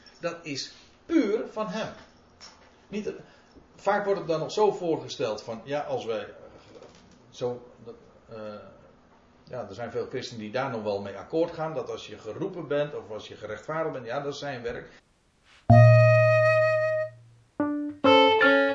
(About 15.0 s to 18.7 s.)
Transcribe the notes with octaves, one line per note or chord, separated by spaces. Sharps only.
A#2 D#5
D4
C#4 A4 C5 E6
C#4 F6 A6